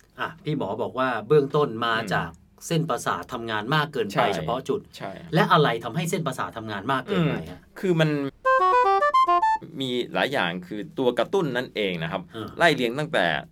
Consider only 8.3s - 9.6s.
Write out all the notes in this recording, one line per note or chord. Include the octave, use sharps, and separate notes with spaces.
C5
F#4
B4
G4
D5
C6
F4
A5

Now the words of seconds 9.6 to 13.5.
มีหลายอย่างคือตัวกระตุ้นนั่นเองนะครับอืมไล่เรียงตั้งแต่